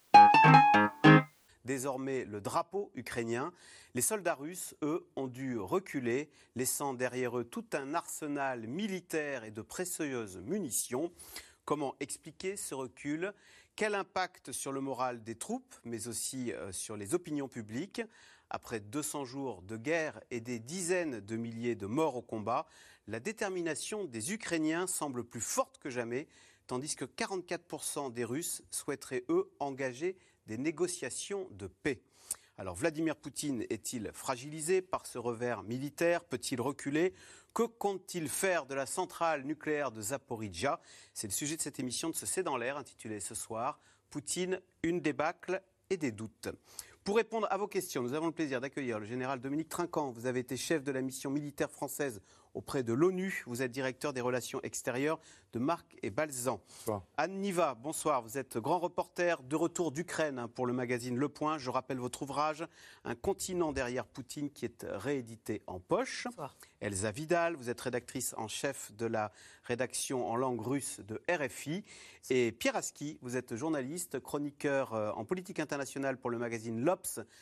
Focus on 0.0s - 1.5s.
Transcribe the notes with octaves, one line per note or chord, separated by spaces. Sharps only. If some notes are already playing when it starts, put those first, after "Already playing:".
G#2 G#5
A5
D#3 G#3 C4
G#5
G#2
D#3 G#3 C4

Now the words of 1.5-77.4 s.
désormais le drapeau ukrainien. Les soldats russes, eux, ont dû reculer, laissant derrière eux tout un arsenal militaire et de précieuses munitions. Comment expliquer ce recul? Quel impact sur le moral des troupes, mais aussi euh, sur les opinions publiques après 200 jours de guerre et des dizaines de milliers de morts au combat, la détermination des Ukrainiens semble plus forte que jamais, tandis que 44% des Russes souhaiteraient, eux, engager des négociations de paix. Alors Vladimir Poutine est-il fragilisé par ce revers militaire? Peut-il reculer? Que compte-t-il faire de la centrale nucléaire de Zaporizhia? C'est le sujet de cette émission de ce C'est dans l'air intitulée ce soir Poutine, une débâcle et des doutes. Pour répondre à vos questions, nous avons le plaisir d'accueillir le général Dominique Trinquant. Vous avez été chef de la mission militaire française auprès de l'ONU. Vous êtes directeur des relations extérieures de Marc et Balzan. Anne Niva, bonsoir. Vous êtes grand reporter de retour d'Ukraine hein, pour le magazine Le Point. Je rappelle votre ouvrage, Un continent derrière Poutine, qui est réédité en poche. Bonsoir. Elsa Vidal, vous êtes rédactrice en chef de la rédaction en langue russe de RFI. Et Pierre Aski, vous êtes journaliste, chroniqueur euh, en politique internationale pour le magazine L'Obs,